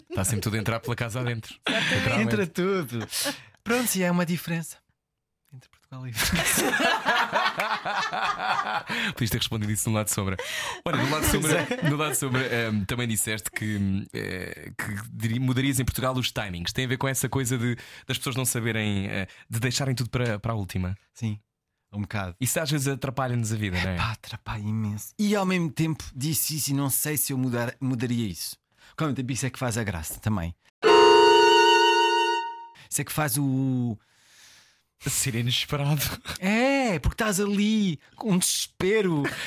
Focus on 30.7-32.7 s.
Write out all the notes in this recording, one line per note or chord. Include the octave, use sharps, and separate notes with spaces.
F4 G#4 A4 A#5 F#6